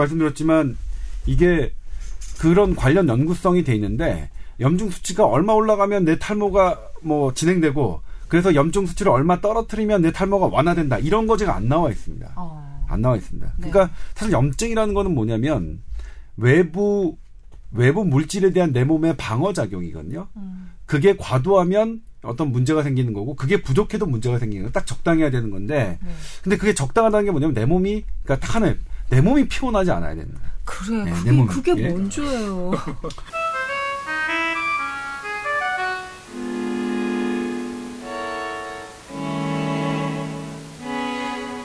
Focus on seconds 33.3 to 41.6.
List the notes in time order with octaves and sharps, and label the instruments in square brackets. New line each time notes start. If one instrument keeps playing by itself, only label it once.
[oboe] E5
C5
C#5
D#4
E4
D6
C#4
G#4
D5
F#5
F#4
[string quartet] G#3 B3 D4 F4 G#4 A4
E4 A4 A#4 C#5 F#5
D#3 G3 A3 C#4 E4
B3 C#4 G#4 B4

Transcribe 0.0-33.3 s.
말씀드렸지만 이게 그런 관련 연구성이 돼 있는데 염증 수치가 얼마 올라가면 내 탈모가 뭐 진행되고 그래서 염증 수치를 얼마 떨어뜨리면 내 탈모가 완화된다 이런 거제가 안 나와 있습니다. 어. 안 나와 있습니다. 네. 그러니까 사실 염증이라는 거는 뭐냐면 외부 외부 물질에 대한 내 몸의 방어 작용이거든요. 음. 그게 과도하면 어떤 문제가 생기는 거고 그게 부족해도 문제가 생기는 거. 딱 적당해야 되는 건데 네. 근데 그게 적당하다는 게 뭐냐면 내 몸이 그러니까 딱 하나예요. 내 몸이 피곤하지 않아야 되는 거예요. 그래. 네, 그게, 내 몸이. 그게 예. 뭔지예요.